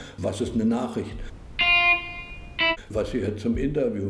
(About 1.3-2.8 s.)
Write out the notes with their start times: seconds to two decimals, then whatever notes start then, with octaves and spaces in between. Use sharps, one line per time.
1.61 F4
2.60 E4